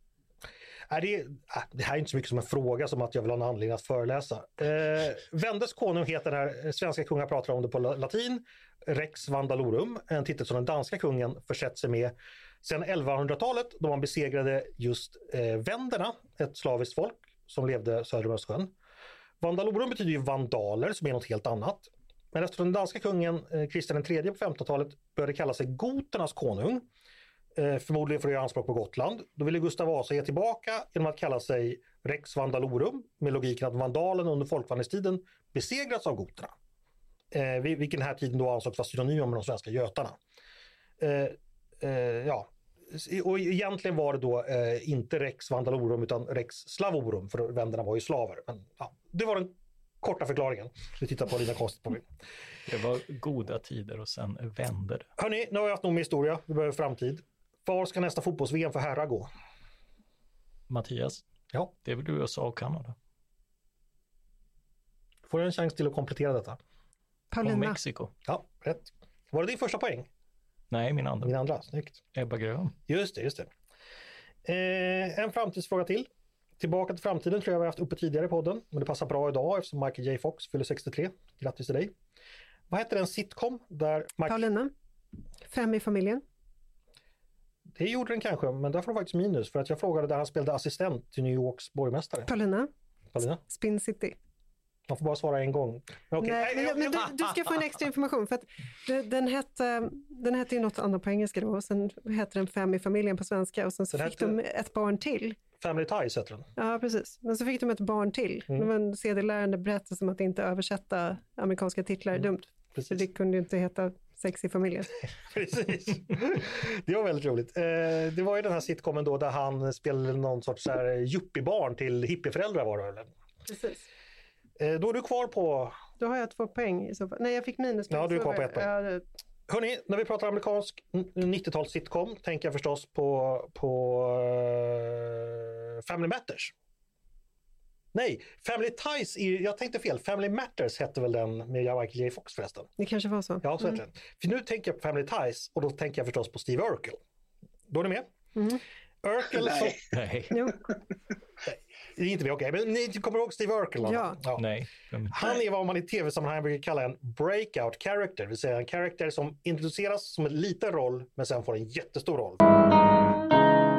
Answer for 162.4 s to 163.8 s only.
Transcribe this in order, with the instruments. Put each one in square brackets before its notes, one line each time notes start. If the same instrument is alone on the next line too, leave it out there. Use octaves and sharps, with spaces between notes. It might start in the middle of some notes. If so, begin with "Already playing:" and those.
Already playing: [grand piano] G#1 G2 E3 G#3 [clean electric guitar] E4
[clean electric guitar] D#4
[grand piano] C#3 E3 G#3 [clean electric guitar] D#4